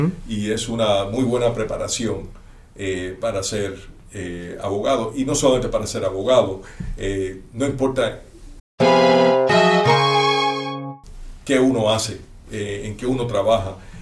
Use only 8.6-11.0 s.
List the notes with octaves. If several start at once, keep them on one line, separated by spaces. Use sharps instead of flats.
C3 F3 B3 G#4 F5 G#5 B5
F3 F#3 F#4 G#4 D#5 E5
C#3 A#4 C5 G#5 C#6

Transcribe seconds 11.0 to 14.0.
qué uno hace, en qué uno trabaja,